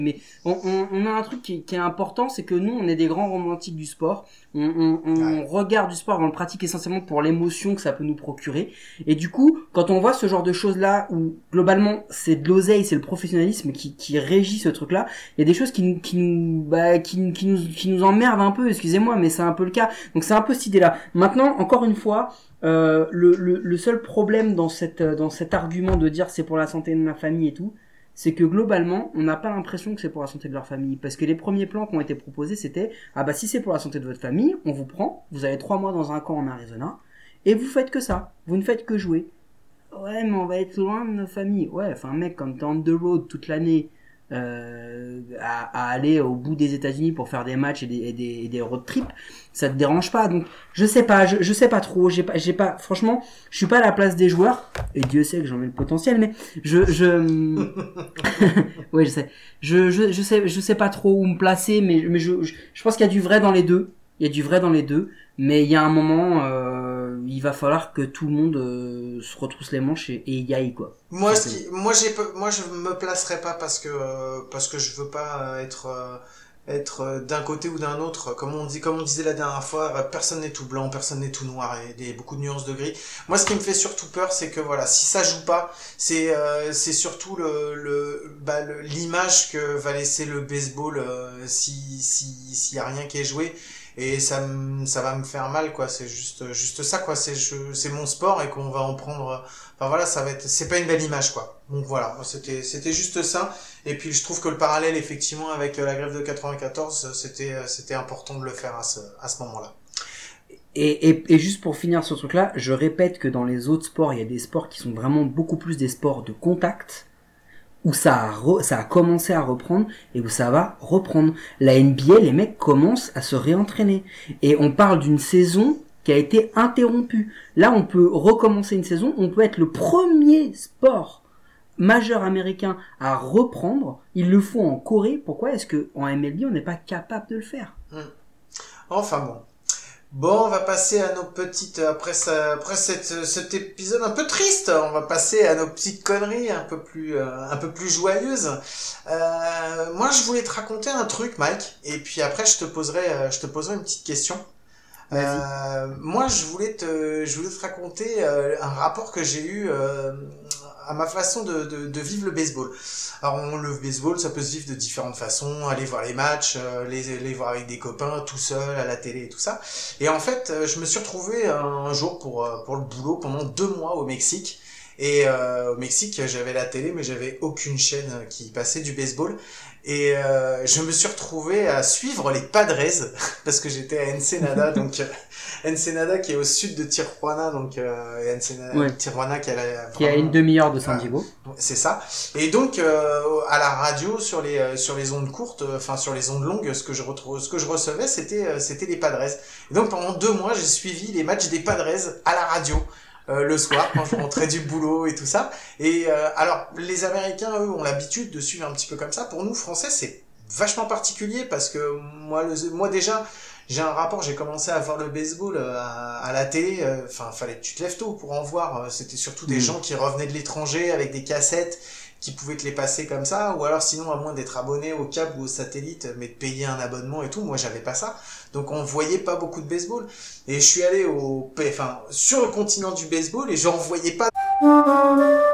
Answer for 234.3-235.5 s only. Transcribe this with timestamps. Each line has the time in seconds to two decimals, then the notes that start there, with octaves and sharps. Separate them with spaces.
234.36 G5
234.61 D4
234.86 C#4
235.18 D5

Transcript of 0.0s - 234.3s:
Mais on, a un truc qui, qui est important, c'est que nous on est des grands romantiques du sport. On, Ouais. regarde du sport, on le pratique essentiellement pour l'émotion que ça peut nous procurer. Et du coup, quand on voit ce genre de choses là où globalement c'est de l'oseille, c'est le professionnalisme qui, qui régit ce truc là, il y a des choses qui, nous- qui nous bah, qui, qui nous qui nous emmerdent un Excusez-moi, mais c'est un peu le cas. Donc c'est un peu cette idée là. Maintenant, encore une fois. Euh, le, seul problème dans cette dans cet argument de dire c'est pour la santé de ma famille et tout, c'est que globalement, on n'a pas l'impression que c'est pour la santé de leur famille. Parce que les premiers plans qui ont été proposés, c'était ah bah si c'est pour la santé de votre famille, on vous prend, vous avez trois mois dans un camp en Arizona, et vous faites que ça. Vous ne faites que jouer. Ouais, mais on va être loin de nos familles. Ouais, enfin mec, quand t'es on the road toute l'année, euh, à, à aller au bout des États-Unis pour faire des matchs et des, et des, et des road trips, ça te dérange pas. Donc je sais pas, je, je sais pas trop. J'ai pas, j'ai pas. Franchement, je suis pas à la place des joueurs. Et Dieu sait que j'en ai le potentiel, mais je, je, oui, je sais. Je, je, je sais, je sais pas trop où me placer, mais, mais je, je, je pense qu'il y a du vrai dans les deux. Il y a du vrai dans les deux, mais il y a un moment, euh, il va falloir que tout le monde euh, se retrousse les manches et, et y aille quoi. Moi, ce qui, moi, j'ai, moi, je me placerai pas parce que, euh, parce que je veux pas euh, être, euh, être euh, d'un côté ou d'un autre. Comme on dit, comme on disait la dernière fois, euh, personne n'est tout blanc, personne n'est tout noir et il y a beaucoup de nuances de gris. Moi, ce qui me fait surtout peur, c'est que voilà, si ça joue pas, c'est, euh, c'est surtout le, le, bah, l'image que va laisser le baseball euh, si, si, s'il y a rien qui est joué. Et ça, ça va me faire mal, quoi. C'est juste, juste ça, quoi. C'est, c'est mon sport et qu'on va en prendre. Enfin voilà, ça va être, c'est pas une belle image, quoi. Donc voilà, c'était, c'était juste ça. Et puis je trouve que le parallèle, effectivement, avec la grève de 94, c'était, c'était important de le faire à ce, à ce moment-là. Et, et, et juste pour finir ce truc-là, je répète que dans les autres sports, il y a des sports qui sont vraiment beaucoup plus des sports de contact, où ça a, commencé à reprendre et où ça va reprendre. La NBA, les mecs commencent à se réentraîner. Et on parle d'une saison qui a été interrompue. Là, on peut recommencer une saison, on peut être le premier sport majeur américain à reprendre. Ils le font en Corée. Pourquoi est-ce que en MLB, on n'est pas capable de le faire? Enfin bon. Bon, on va passer à nos petites après ça, après cette, cet épisode un peu triste, on va passer à nos petites conneries un peu plus euh, un peu plus joyeuses. Euh, moi, je voulais te raconter un truc, Mike, et puis après je te poserai euh, je te poserai une petite question. Euh, moi, je voulais te je voulais te raconter euh, un rapport que j'ai eu euh, à ma façon de, de, de vivre le baseball. Alors, on, le baseball, ça peut se vivre de différentes façons. Aller voir les matchs, euh, les, les voir avec des copains, tout seul, à la télé et tout ça. Et en fait, euh, je me suis retrouvé un jour pour, euh, pour le boulot pendant deux mois au Mexique. Et euh, au Mexique, j'avais la télé, mais j'avais aucune chaîne qui passait du baseball. Et euh, je me suis retrouvé à suivre les Padres parce que j'étais à Ensenada, donc euh, Ensenada qui est au sud de Tijuana, donc euh, Ensenada, Ouais. Tijuana qui a, la- Qui a vraiment- une demi-heure de San Diego. c'est ça. Et donc euh, à la radio sur les euh, sur les ondes courtes, euh, enfin sur les ondes longues, ce que je retrouve, ce que je recevais, c'était euh, c'était les Padres. Et donc pendant deux mois, j'ai suivi les matchs des Padres à la radio. Euh, le soir quand je rentrais du boulot et tout ça. Et euh, alors les américains eux ont l'habitude de suivre un petit peu comme ça. Pour nous français c'est vachement particulier parce que moi le moi déjà j'ai un rapport j'ai commencé à voir le baseball euh, à, à la télé euh, enfin fallait que tu te lèves tôt pour en voir. Euh, c'était surtout des Mm. gens qui revenaient de l'étranger avec des cassettes qui pouvaient te les passer comme ça ou alors sinon à moins d'être abonné au câble ou au satellite mais de payer un abonnement et tout moi j'avais pas ça. Donc on voyait pas beaucoup de baseball. Et je suis allé au enfin sur le continent du baseball et j'en voyais pas